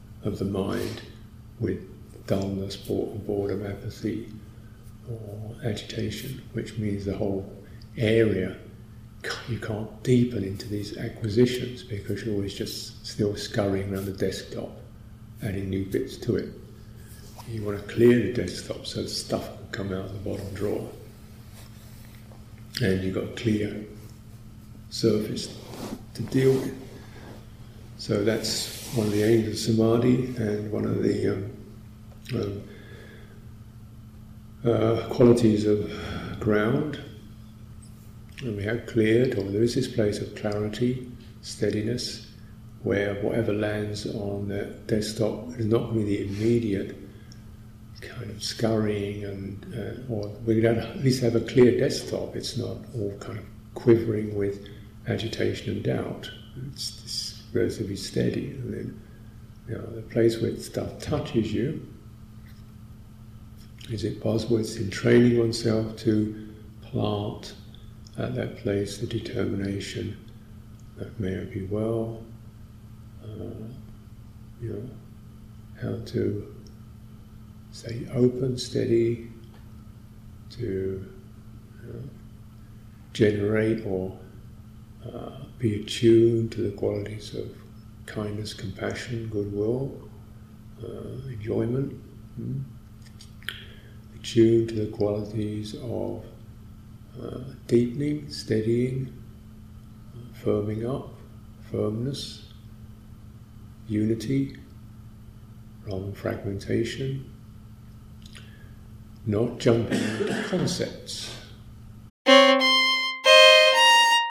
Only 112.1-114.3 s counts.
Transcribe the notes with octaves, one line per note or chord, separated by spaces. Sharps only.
C4 C#5
C6
C5 D#5
A#5